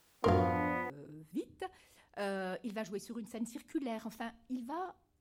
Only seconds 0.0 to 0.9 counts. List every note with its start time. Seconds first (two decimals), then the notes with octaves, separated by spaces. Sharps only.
0.24 F#2 A2 F3 B3 D4 A#4 F5 C6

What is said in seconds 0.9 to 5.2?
vite. il va jouer sur une scène circulaire. Enfin, il va